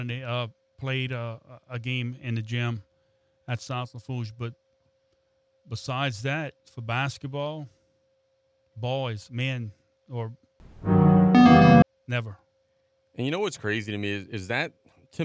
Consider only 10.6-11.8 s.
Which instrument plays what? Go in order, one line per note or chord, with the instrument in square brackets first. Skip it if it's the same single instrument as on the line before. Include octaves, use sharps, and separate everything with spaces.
[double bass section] G2 D#3 F#3
[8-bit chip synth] B3
[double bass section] F#2 C#3 E3 G3 [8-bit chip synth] A#3
[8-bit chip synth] A#3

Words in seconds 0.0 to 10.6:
and they uh, played a, a game in the gym at South Lafourche. But besides that, for basketball, boys, men, or